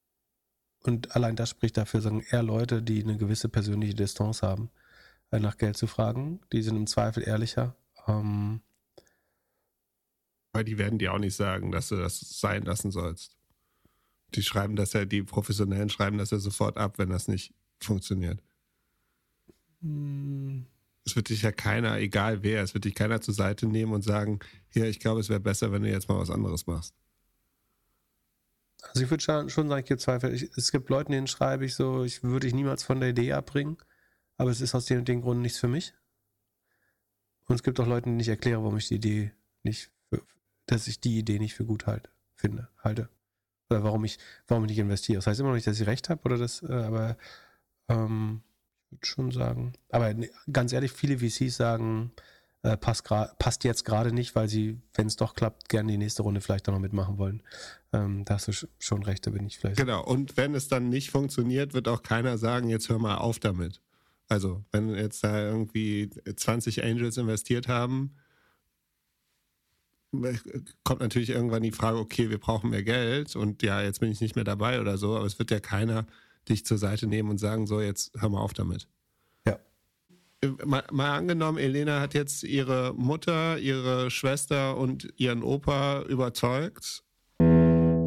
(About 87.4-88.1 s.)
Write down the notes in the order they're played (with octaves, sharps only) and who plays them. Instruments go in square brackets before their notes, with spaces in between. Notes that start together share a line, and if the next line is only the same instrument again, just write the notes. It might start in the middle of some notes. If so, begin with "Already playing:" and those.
Already playing: [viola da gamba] E2